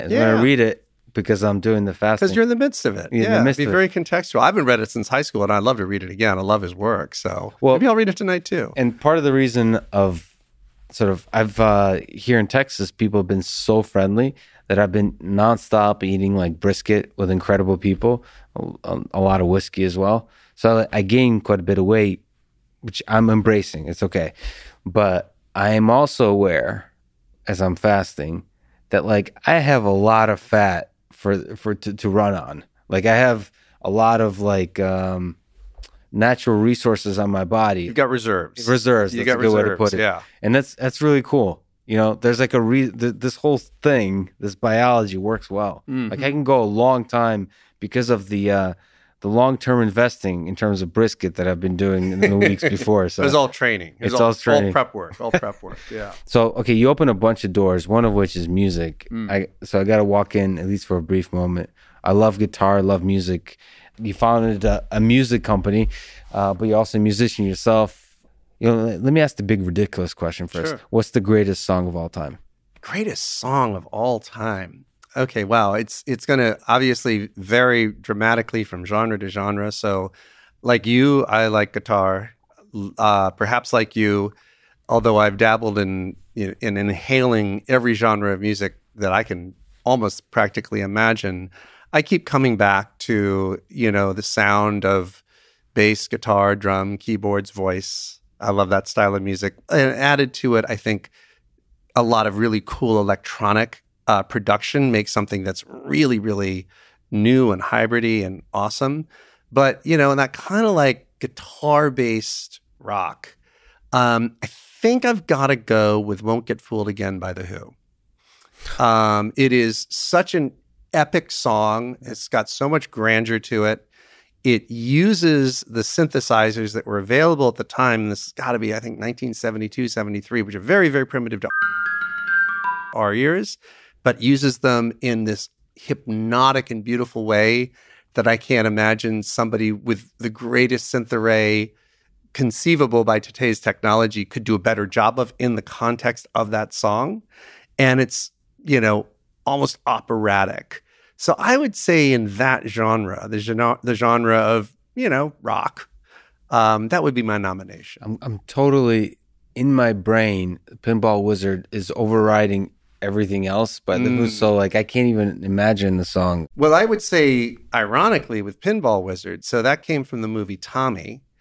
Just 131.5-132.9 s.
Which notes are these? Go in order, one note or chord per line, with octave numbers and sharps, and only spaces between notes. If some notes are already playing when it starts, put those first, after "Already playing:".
Already playing: D#6 G6
F6
G#6
F6
F6
G6
F6
D6
B5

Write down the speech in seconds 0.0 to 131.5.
I'm going to read it because I'm doing the fasting. Because you're in the midst of it. yeah, it'd be very contextual. I haven't read it since high school, and I'd love to read it again. I love his work, so well, maybe I'll read it tonight too. And part of the reason of sort of I've uh, here in Texas, people have been so friendly that I've been nonstop eating like brisket with incredible people, a, a lot of whiskey as well. So I gained quite a bit of weight, which I'm embracing. It's okay, but I am also aware as I'm fasting that like I have a lot of fat for for to, to run on. Like I have a lot of like um natural resources on my body. You got reserves. Reserves. You got a good reserves, way to put it. Yeah. And that's that's really cool. You know, there's like a re th- this whole thing, this biology works well. Mm-hmm. Like I can go a long time because of the uh the long term investing in terms of brisket that I've been doing in the weeks before. So it's all training. It's, it's all, all, training. All prep work. All prep work. Yeah. so okay, you open a bunch of doors, one of which is music. Mm. I so I got to walk in at least for a brief moment. I love guitar. I love music. You founded a, a music company, uh, but you're also a musician yourself. You know, let me ask the big ridiculous question first. Sure. What's the greatest song of all time? Greatest song of all time. Okay, wow. It's it's going to obviously vary dramatically from genre to genre. So, like you, I like guitar. Uh, perhaps like you, although I've dabbled in in inhaling every genre of music that I can almost practically imagine, I keep coming back to you know the sound of bass, guitar, drum, keyboards, voice. I love that style of music. And added to it, I think a lot of really cool electronic uh, production makes something that's really, really new and hybridy and awesome. But, you know, and that kind of like guitar based rock, um, I think I've got to go with Won't Get Fooled Again by The Who. Um, it is such an epic song. It's got so much grandeur to it. It uses the synthesizers that were available at the time. This has got to be, I think, 1972, 73, which are very, very primitive to